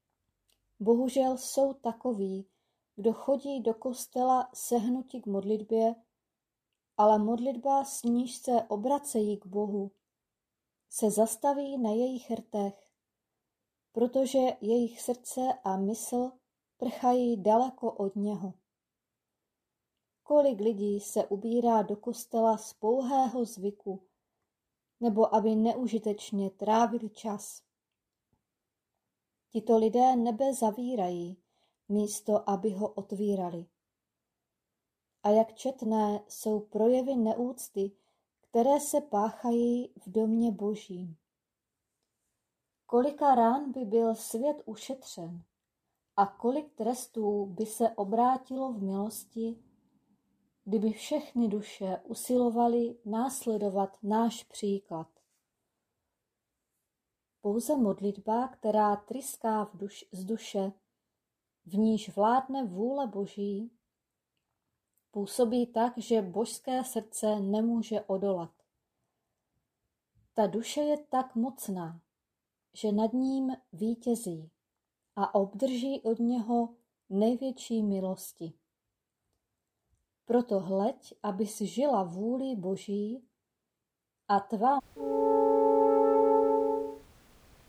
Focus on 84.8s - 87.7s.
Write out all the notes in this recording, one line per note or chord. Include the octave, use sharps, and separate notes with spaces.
C#4 G#4 A4